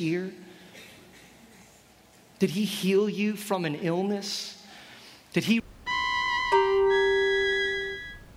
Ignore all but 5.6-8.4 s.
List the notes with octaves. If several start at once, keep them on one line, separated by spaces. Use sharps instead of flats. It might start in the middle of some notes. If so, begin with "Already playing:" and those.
B5 C6
G4 A#5
G#6 B6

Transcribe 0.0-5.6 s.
year? Did He heal you from an illness? Did He